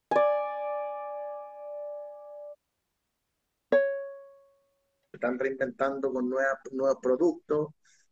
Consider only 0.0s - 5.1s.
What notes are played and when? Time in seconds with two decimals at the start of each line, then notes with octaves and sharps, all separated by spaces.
0.11 D5 G#5
3.72 C#5